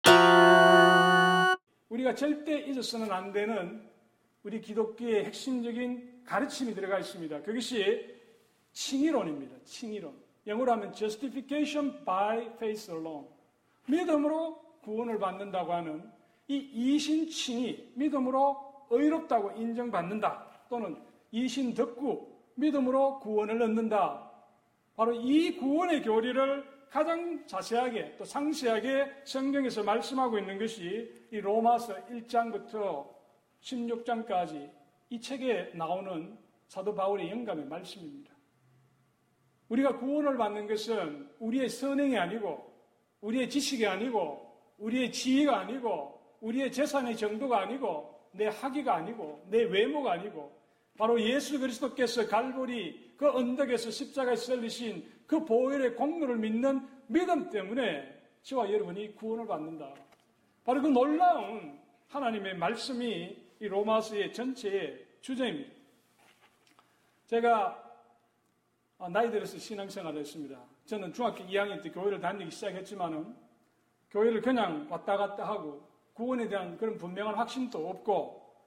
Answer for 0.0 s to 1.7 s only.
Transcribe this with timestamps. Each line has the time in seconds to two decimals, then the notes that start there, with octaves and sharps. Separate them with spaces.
0.06 F3 F4 F#4 E5 A#5 F#6